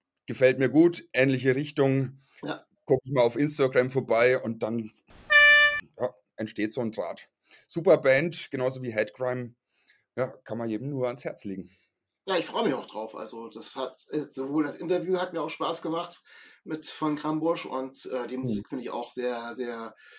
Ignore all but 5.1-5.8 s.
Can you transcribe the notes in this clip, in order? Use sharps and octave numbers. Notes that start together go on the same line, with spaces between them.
D5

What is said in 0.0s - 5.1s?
gefällt mir gut, ähnliche Richtung. Ja gucke ich mal auf Instagram vorbei und dann